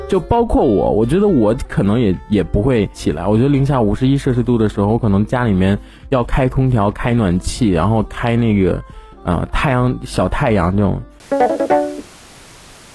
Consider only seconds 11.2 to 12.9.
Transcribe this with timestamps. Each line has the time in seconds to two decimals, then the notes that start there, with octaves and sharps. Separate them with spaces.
11.32 C#4
11.40 B3 D4
11.49 C#4 E4
11.60 C#4 E4
11.70 D4 F#4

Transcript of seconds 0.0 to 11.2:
就包括我，我觉得我可能也也不会起来。我觉得零下五十一摄氏度的时候，我可能家里面要开空调、开暖气，然后开那个呃太阳小太阳这种。